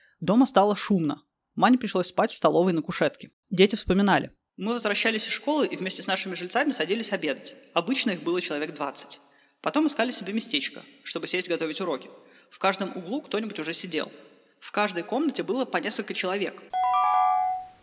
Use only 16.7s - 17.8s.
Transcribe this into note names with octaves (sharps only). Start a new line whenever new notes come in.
F#5
B5
D6
G#5
F#5